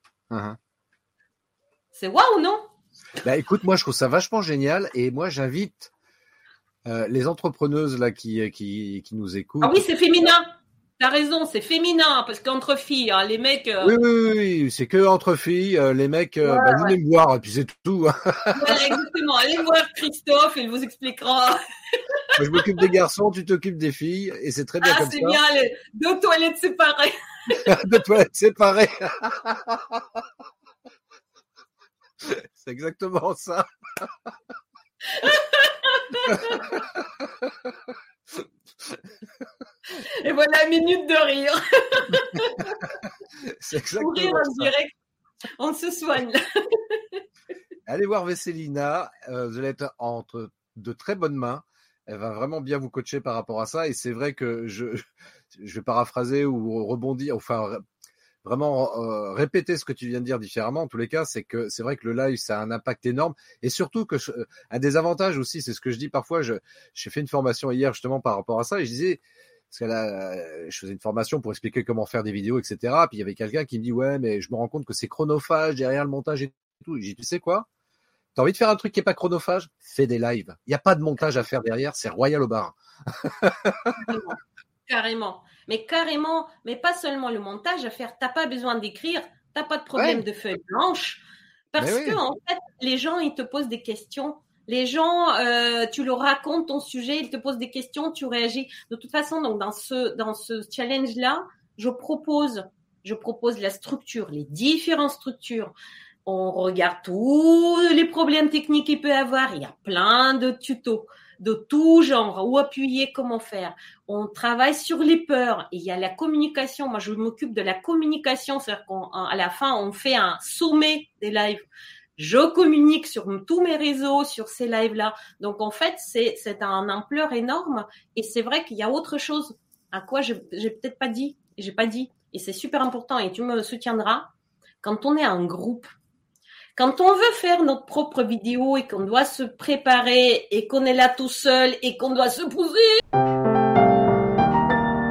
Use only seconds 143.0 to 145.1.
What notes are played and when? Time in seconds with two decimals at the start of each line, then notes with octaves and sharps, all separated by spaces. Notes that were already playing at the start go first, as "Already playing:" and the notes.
143.13 C3 G5
143.44 A3
143.55 G5
143.75 C2 F5
144.07 C2
144.38 D#2 G5
144.54 A#5
144.69 A#3 A6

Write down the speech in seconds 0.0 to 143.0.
Uh-huh. C'est waouh, non? Bah écoute, moi je trouve ça vachement génial et moi j'invite euh, les entrepreneuses là qui, qui, qui nous écoutent. Ah oui, c'est féminin. T'as raison, c'est féminin parce qu'entre filles, hein, les mecs. Euh, oui, oui, oui, c'est que entre filles, euh, les mecs, euh, bah, venez me voir et puis c'est tout. Voilà, exactement. Allez voir Christophe, il vous expliquera. je m'occupe des garçons, tu t'occupes des filles et c'est très bien ah, comme ça. c'est bien, les deux toilettes séparées. deux toilettes séparées. c'est exactement ça. Et voilà, minute de rire. C'est exactement rire en direct, on se soigne. Allez voir Vesselina, euh, vous allez être entre de très bonnes mains. Elle va vraiment bien vous coacher par rapport à ça. Et c'est vrai que je, je vais paraphraser ou rebondir, enfin vraiment euh, répéter ce que tu viens de dire différemment. En tous les cas, c'est que c'est vrai que le live, ça a un impact énorme, et surtout que un des avantages aussi, c'est ce que je dis parfois. Je j'ai fait une formation hier justement par rapport à ça, et je disais parce que là, je faisais une formation pour expliquer comment faire des vidéos, etc. Puis il y avait quelqu'un qui me dit ouais, mais je me rends compte que c'est chronophage derrière le montage et tout. J'ai tu sais quoi? T'as envie de faire un truc qui est pas chronophage? Fais des lives. Il n'y a pas de montage à faire derrière, c'est royal au bar. Carrément. Mais carrément, mais pas seulement le montage à faire. T'as pas besoin d'écrire, t'as pas de problème de feuille blanche. Parce que, en fait, les gens, ils te posent des questions. Les gens, euh, tu leur racontes ton sujet, ils te posent des questions, tu réagis. De toute façon, donc dans ce dans ce challenge là, je propose je propose la structure, les différentes structures. On regarde tous les problèmes techniques qu'il peut avoir. Il y a plein de tutos de tout genre, où appuyer, comment faire. On travaille sur les peurs. il y a la communication. Moi, je m'occupe de la communication, c'est-à-dire qu'à la fin, on fait un sommet des lives. Je communique sur tous mes réseaux, sur ces lives-là. Donc, en fait, c'est c'est un ampleur énorme. Et c'est vrai qu'il y a autre chose à quoi j'ai peut-être pas dit. J'ai pas dit. Et c'est super important. Et tu me soutiendras. Quand on est un groupe, quand on veut faire notre propre vidéo et qu'on doit se préparer et qu'on est là tout seul et qu'on doit se poser